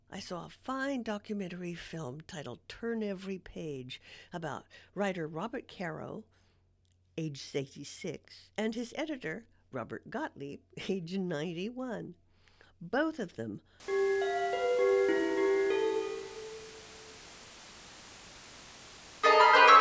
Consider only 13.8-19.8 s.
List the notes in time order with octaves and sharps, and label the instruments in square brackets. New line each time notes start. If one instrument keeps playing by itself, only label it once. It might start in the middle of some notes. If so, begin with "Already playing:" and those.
[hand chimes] G4
F5
B4
G4
E4
G4
A4
[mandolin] G#4 A4 D#5 A#5
B5 F6
G4 B4 C5
C#5 C#6 E6